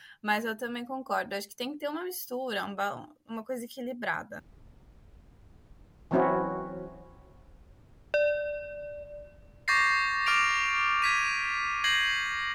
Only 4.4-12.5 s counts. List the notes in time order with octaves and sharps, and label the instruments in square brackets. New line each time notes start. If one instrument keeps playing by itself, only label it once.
[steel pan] E3 F#3 C4 C#4 E4 F#4
[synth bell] D5
[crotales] C#6 D6 G6 A6 A#6 C7
D6 F6 A6 D7 F7
G#6 B6 D#7
G6 G#6 A#6 C7 F#7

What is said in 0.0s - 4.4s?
Mas eu também concordo, acho que tem que ter uma mistura, uma, uma coisa equilibrada,